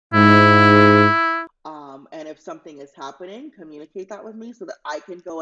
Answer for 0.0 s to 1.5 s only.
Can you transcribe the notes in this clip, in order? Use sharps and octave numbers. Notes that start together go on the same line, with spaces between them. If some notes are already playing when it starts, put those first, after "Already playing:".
G#2 E4